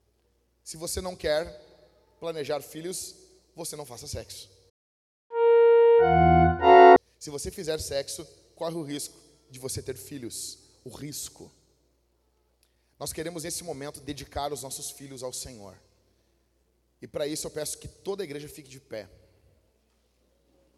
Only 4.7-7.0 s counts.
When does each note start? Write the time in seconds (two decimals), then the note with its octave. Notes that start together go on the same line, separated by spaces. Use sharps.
5.33 A#4
6.00 E2 F4 F#5
6.61 C#4 F#4 A4 B4 F5 A#5